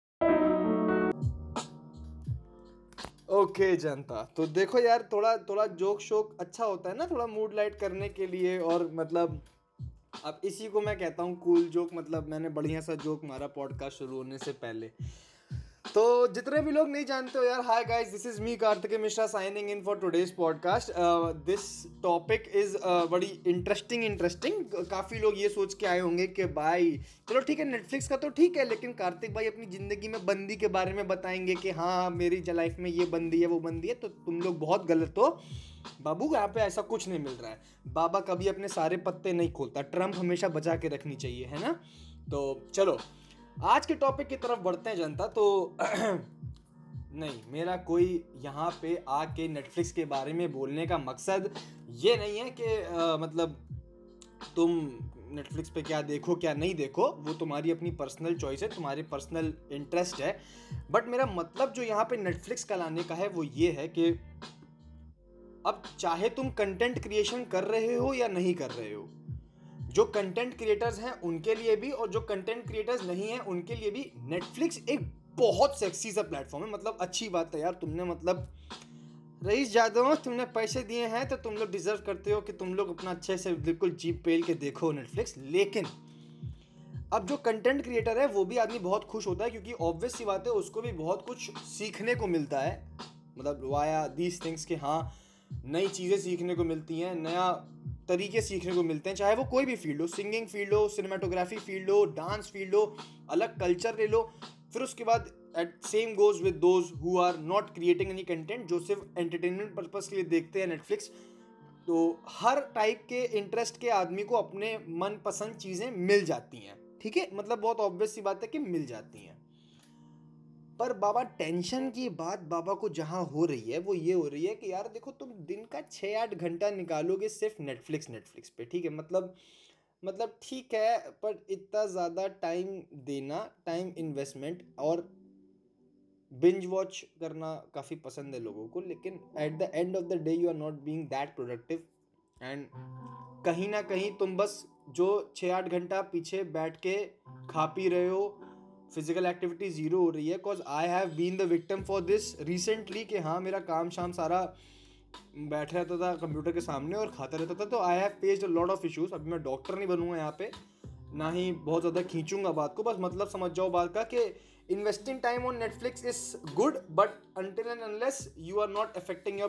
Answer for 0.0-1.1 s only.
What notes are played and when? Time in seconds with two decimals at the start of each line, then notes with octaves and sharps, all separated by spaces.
0.21 E4
0.28 F#3 D#4
0.63 A3
0.88 F#4